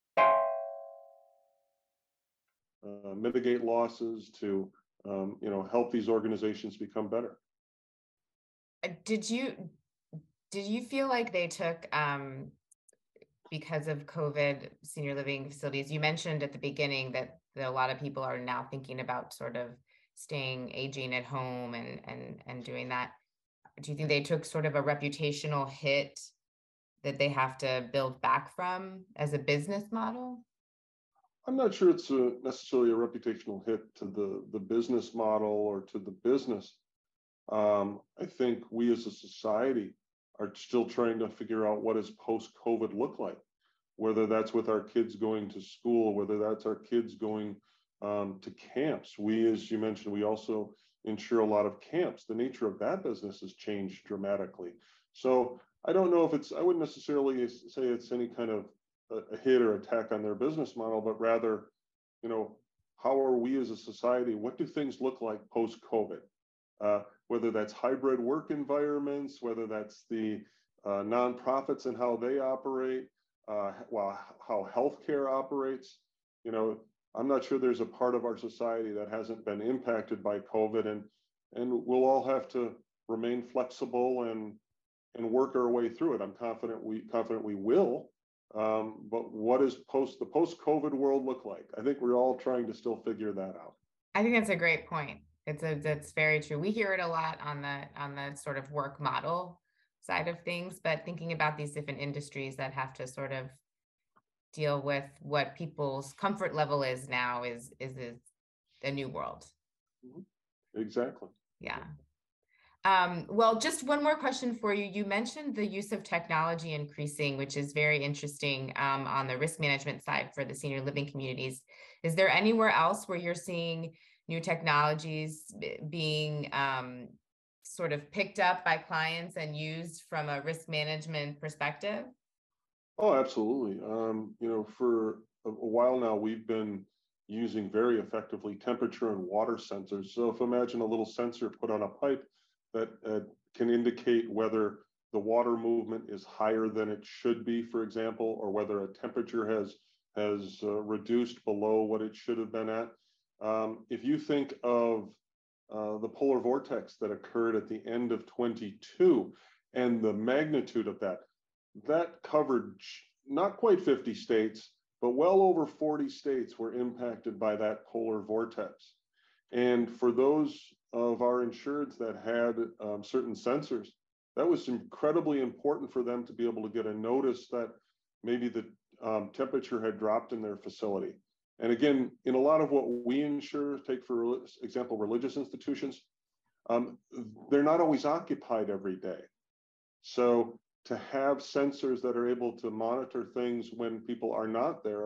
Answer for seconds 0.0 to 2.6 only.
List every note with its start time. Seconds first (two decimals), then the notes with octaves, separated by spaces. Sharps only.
0.17 C#5 E5 F5 G5 G#5 C6